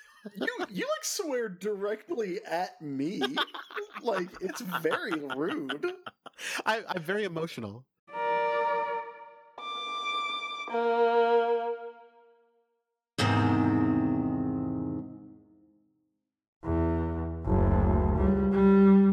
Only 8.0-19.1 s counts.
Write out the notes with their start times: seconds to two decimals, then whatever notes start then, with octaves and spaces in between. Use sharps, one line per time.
8.12 A#4 D5
9.60 D6
10.70 A#3
13.18 E2 G#2 C3 D#3 C4
16.64 E2
17.46 F#1 D2
18.16 C#2 G3
18.52 G3